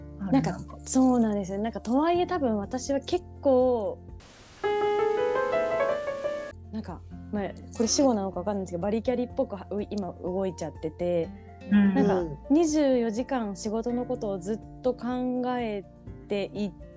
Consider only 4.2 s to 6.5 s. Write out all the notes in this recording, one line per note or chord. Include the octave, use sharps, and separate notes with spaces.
G#4
G#4
A4
B4
C5
E5
E5
C#5
D5
C#5
D5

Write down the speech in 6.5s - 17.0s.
なんかまあこれ死後なのかわかんないんですけどバリキャリっぽくう今動いちゃってて。うんなんかうん24時間仕事のことをずっと考え てい